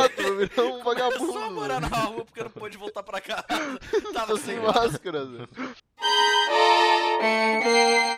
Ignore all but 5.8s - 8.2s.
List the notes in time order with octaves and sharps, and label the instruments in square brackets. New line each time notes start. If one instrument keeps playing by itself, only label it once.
[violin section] G#4 A#5 B5 G6
F4 A4 D5 D#5 A#5
A3 C#7
A#3 G5 C7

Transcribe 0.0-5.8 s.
Exato, vou virar um vagabundo. Só morar na rua porque não pôde voltar pra casa. Tava sem máscara.